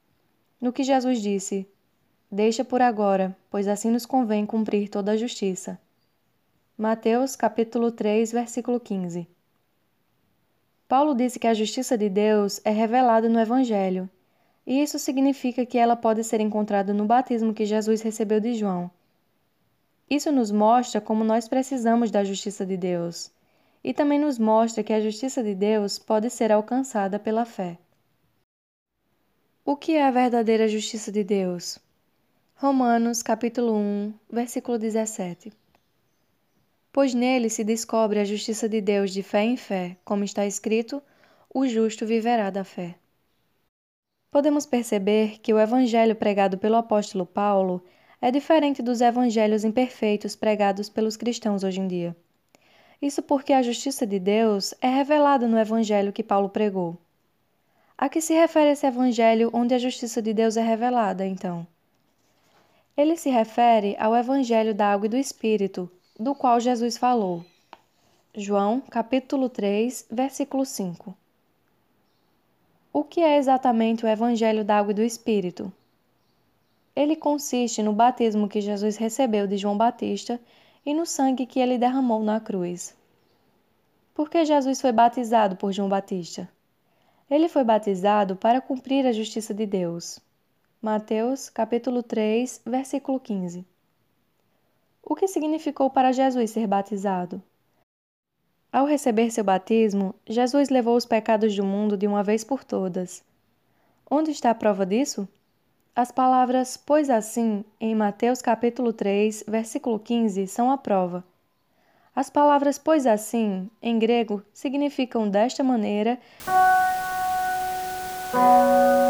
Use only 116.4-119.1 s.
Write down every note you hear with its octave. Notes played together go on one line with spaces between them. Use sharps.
F#4
F#3 B3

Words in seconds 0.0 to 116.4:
No que Jesus disse: Deixa por agora, pois assim nos convém cumprir toda a justiça. Mateus capítulo 3, versículo 15. Paulo disse que a justiça de Deus é revelada no Evangelho e isso significa que ela pode ser encontrada no batismo que Jesus recebeu de João. Isso nos mostra como nós precisamos da justiça de Deus. e também nos mostra que a justiça de Deus pode ser alcançada pela fé. O que é a verdadeira justiça de Deus? Romanos capítulo 1, versículo 17. Pois nele se descobre a justiça de Deus de fé em fé, como está escrito: o justo viverá da fé. Podemos perceber que o evangelho pregado pelo apóstolo Paulo é diferente dos evangelhos imperfeitos pregados pelos cristãos hoje em dia. Isso porque a justiça de Deus é revelada no evangelho que Paulo pregou. A que se refere esse evangelho onde a justiça de Deus é revelada, então? Ele se refere ao evangelho da água e do espírito, do qual Jesus falou. João, capítulo 3, versículo 5. O que é exatamente o evangelho da água e do espírito? Ele consiste no batismo que Jesus recebeu de João Batista e no sangue que ele derramou na cruz. Por que Jesus foi batizado por João Batista? Ele foi batizado para cumprir a justiça de Deus. Mateus, capítulo 3, versículo 15. O que significou para Jesus ser batizado? Ao receber seu batismo, Jesus levou os pecados do mundo de uma vez por todas. Onde está a prova disso? As palavras pois assim em Mateus capítulo 3, versículo 15 são a prova. As palavras pois assim em grego significam desta maneira,